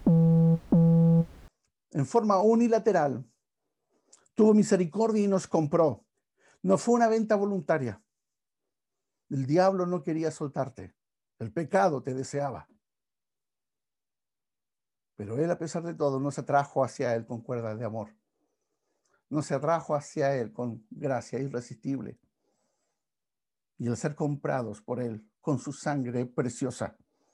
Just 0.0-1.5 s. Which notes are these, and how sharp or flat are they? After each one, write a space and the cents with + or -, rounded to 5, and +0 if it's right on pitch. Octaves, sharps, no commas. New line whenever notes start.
E3 -5
E3 +10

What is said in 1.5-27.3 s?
en forma unilateral, tuvo misericordia y nos compró. No fue una venta voluntaria. El diablo no quería soltarte. El pecado te deseaba. Pero Él, a pesar de todo, no se atrajo hacia Él con cuerdas de amor. No se atrajo hacia Él con gracia irresistible. Y al ser comprados por Él con su sangre preciosa,